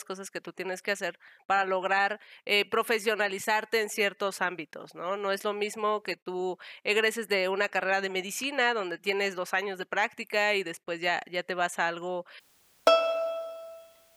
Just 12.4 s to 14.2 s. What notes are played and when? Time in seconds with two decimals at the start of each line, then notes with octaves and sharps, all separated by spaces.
12.87 E5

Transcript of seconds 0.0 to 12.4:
cosas que tú tienes que hacer para lograr eh, profesionalizarte en ciertos ámbitos, ¿no? No es lo mismo que tú egreses de una carrera de medicina donde tienes dos años de práctica y después ya, ya te vas a algo